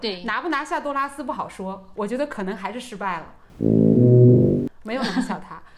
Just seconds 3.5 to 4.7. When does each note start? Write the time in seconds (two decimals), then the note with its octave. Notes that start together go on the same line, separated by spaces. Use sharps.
3.60 A1
3.95 B2
4.27 G1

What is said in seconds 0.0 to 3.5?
对，拿不拿下杜拉斯不好说，我觉得可能还是失败了。